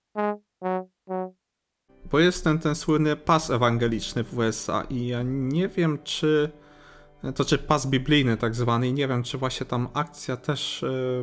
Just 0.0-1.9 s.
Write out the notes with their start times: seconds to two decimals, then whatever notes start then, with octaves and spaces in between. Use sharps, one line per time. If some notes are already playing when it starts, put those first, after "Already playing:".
0.16 G#3
0.63 F#3
1.09 F#3